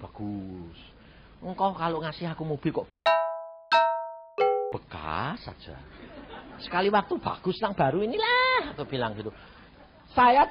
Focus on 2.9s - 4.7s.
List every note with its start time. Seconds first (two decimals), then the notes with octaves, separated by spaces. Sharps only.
3.06 E5 G#5 B5 E6 G6
3.72 E5 A#5 E6 G6
4.38 G#4 B4 G5